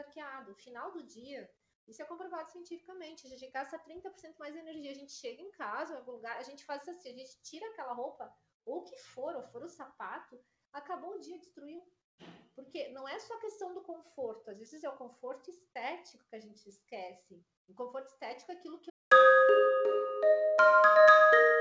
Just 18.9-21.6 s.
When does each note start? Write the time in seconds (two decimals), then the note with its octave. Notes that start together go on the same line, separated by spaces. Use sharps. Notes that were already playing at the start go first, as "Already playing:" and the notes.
19.11 C5 D#6 G#6
19.49 G#4
19.85 G#4
20.23 D#5
20.58 D#5 C6 F6
20.84 D#6 G#6
20.96 D#5
21.08 D#6 G#6
21.32 A#4 A#6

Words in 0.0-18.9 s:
arqueado. Final do dia, isso é comprovado cientificamente. A gente gasta 30% mais energia. A gente chega em casa, em algum lugar, a gente faz assim, a gente tira aquela roupa, ou o que for, ou for o sapato, acabou o dia, destruiu. Porque não é só questão do conforto, às vezes é o conforto estético que a gente esquece. O conforto estético é aquilo que